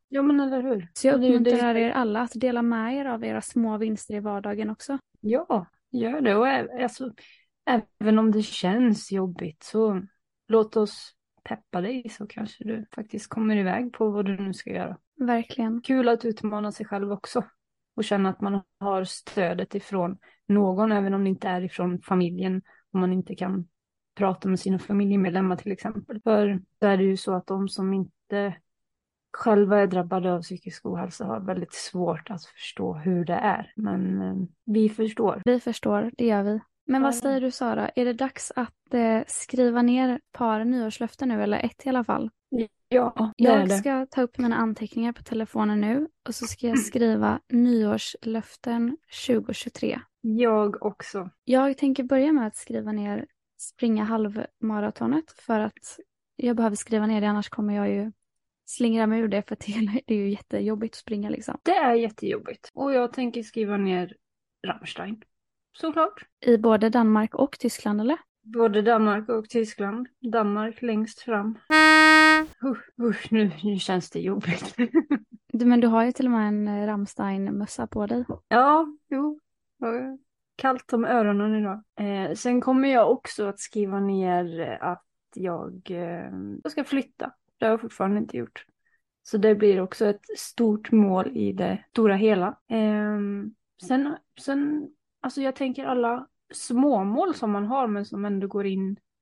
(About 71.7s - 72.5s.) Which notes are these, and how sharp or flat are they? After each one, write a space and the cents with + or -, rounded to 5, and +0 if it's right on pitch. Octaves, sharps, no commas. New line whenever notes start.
D#4 +5